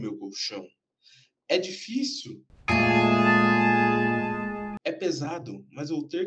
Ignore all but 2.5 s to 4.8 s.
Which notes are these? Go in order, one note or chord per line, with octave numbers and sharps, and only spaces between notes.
A#2 G#3 A3 G#4 A5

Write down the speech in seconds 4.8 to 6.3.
é pesado, mas vou ter